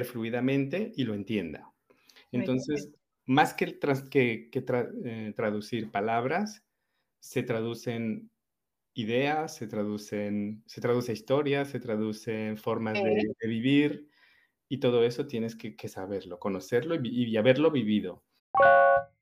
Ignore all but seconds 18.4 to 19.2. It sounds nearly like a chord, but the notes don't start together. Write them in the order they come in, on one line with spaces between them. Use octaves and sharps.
G5 C#6 C#5 F#6 F5